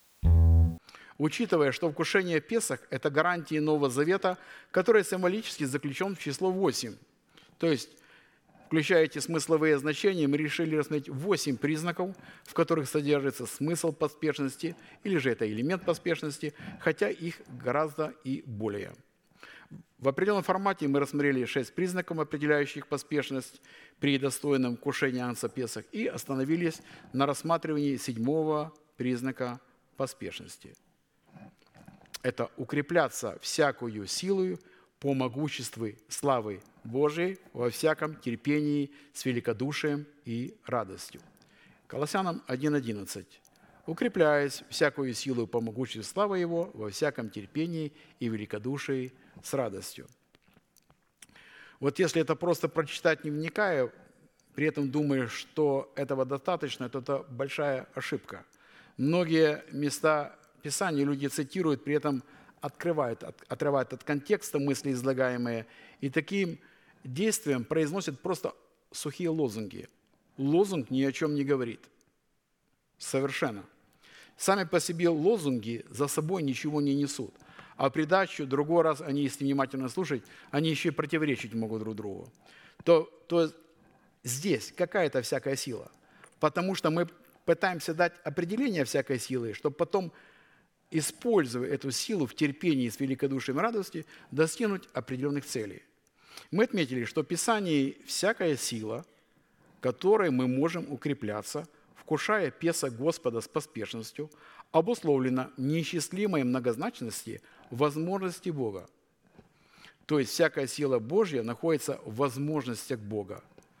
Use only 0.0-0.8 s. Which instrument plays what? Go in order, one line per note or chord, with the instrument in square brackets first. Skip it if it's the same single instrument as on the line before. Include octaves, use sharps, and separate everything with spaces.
[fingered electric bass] E2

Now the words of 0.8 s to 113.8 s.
Учитывая, что вкушение Песах– это гарантия Нового Завета, который символически заключен в число 8. То есть, включая эти смысловые значения, мы решили рассмотреть 8 признаков, в которых содержится смысл поспешности, или же это элемент поспешности, хотя их гораздо и более– в определенном формате мы рассмотрели шесть признаков, определяющих поспешность при достойном кушении Анса Песах, и остановились на рассматривании седьмого признака поспешности. Это укрепляться всякую силою по могуществу славы Божией во всяком терпении с великодушием и радостью. Колоссянам 1.11 укрепляясь всякую силу по могуществу славы Его во всяком терпении и великодушии с радостью. Вот если это просто прочитать, не вникая, при этом думая, что этого достаточно, то это большая ошибка. Многие места Писания люди цитируют, при этом открывают, отрывают от контекста мысли излагаемые, и таким действием произносят просто сухие лозунги. Лозунг ни о чем не говорит. Совершенно. Сами по себе лозунги за собой ничего не несут. а придачу другой раз они, если внимательно слушать, они еще и противоречить могут друг другу, то, то здесь какая-то всякая сила. Потому что мы пытаемся дать определение всякой силы, чтобы потом, используя эту силу в терпении с великодушием радости, достигнуть определенных целей. Мы отметили, что в Писании всякая сила, которой мы можем укрепляться, вкушая песа Господа с поспешностью, обусловлена неисчислимой многозначности возможности Бога. То есть всякая сила Божья находится в возможностях Бога,